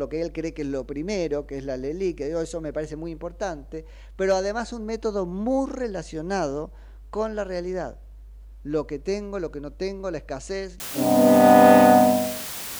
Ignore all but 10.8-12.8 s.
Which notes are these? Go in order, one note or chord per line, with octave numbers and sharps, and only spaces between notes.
G2 C3 B3 D4 B4 D#5